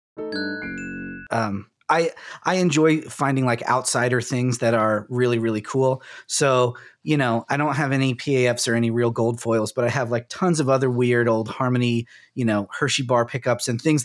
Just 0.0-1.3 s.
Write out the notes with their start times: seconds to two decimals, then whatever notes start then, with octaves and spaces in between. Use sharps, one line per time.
0.17 A3 D#4 A4
0.32 G2 F#6 G#6
0.62 F#1 C7 D7
0.78 E7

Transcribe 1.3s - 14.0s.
Um, I I enjoy finding like outsider things that are really really cool. So you know, I don't have any PAFs or any real gold foils, but I have like tons of other weird old Harmony, you know, Hershey bar pickups and things